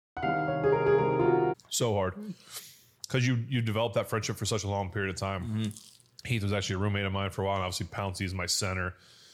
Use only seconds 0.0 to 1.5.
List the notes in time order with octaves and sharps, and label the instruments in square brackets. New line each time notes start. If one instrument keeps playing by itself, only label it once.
[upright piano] F#5
C2 C3 D#3 F5
C#5
G#4
A#4
G#4
C2 C3 D#3 A#4
F4
F#4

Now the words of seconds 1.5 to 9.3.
So hard. Because you you develop that friendship for such a long period of time. Heath was actually a roommate of mine for a while, and obviously Pouncey is my center.